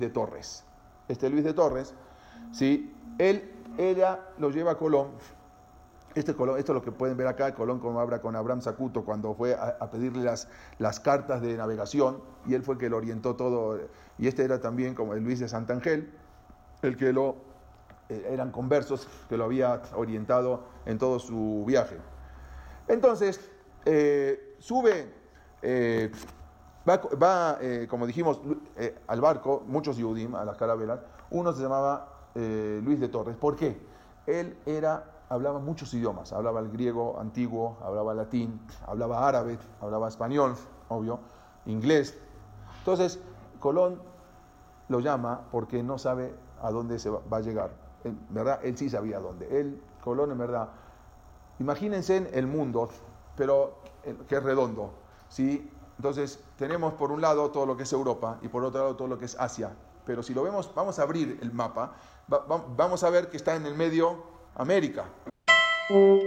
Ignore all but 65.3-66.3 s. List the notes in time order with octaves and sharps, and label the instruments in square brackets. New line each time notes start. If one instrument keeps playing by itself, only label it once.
[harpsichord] E5 C6
[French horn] G3